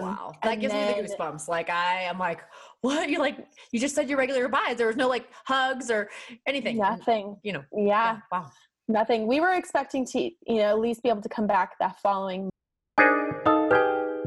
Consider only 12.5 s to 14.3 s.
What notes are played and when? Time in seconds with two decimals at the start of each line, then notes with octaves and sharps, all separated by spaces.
12.98 D4 D#4 G#4 A#4 C5 G#5
13.46 D#4 A4 D#5 F5 D#6
13.71 G4 G#4 B4 G5 G#5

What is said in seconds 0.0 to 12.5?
wow, that gives then, me the goosebumps. Like I am like, what? You like you just said your regular goodbyes. There was no like hugs or anything. Nothing. You know. Yeah. yeah. Wow. Nothing. We were expecting to, you know, at least be able to come back that following